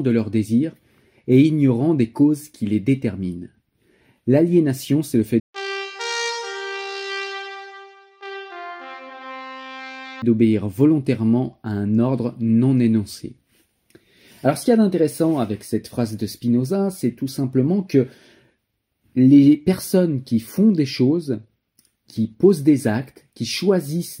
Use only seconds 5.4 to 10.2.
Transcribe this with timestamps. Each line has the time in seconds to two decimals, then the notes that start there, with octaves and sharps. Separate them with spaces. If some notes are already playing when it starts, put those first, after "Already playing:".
5.55 G4
6.00 A#4
6.44 G4
8.21 G4
8.51 F4
8.81 C4
9.10 C4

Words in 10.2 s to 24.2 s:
d'obéir volontairement à un ordre non énoncé. Alors ce qu'il y a d'intéressant avec cette phrase de Spinoza, c'est tout simplement que les personnes qui font des choses, qui posent des actes, qui choisissent